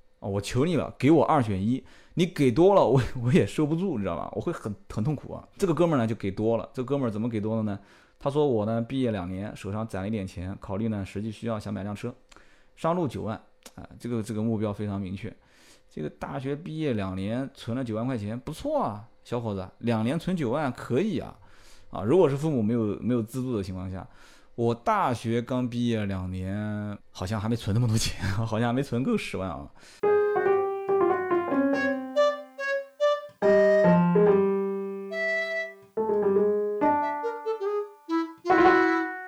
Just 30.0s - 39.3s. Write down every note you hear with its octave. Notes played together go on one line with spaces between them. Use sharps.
G#4 C5
F#4
G4
G4
F4
F#4
F4
C4
C#4
C4 C#5
D5
C#5
D5
G3 D#5
F3
G#3
G3
E5
A3
G#3
G3
G#3
D4 D#5
E5
A#4
A4
G4
G#4
E4
F4
E4 F#4
F4
F#4